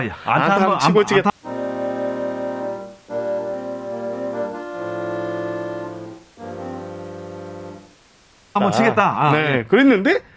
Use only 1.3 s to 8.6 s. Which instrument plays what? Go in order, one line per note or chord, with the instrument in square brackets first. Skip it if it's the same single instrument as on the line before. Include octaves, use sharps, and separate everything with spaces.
[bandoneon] A#2 G3 C4 D#4
A#2 G3 A#3 D4
C4
A#3
C4
A#3 D4
D4 F4
A2 F3
G2 F3 A#3
C4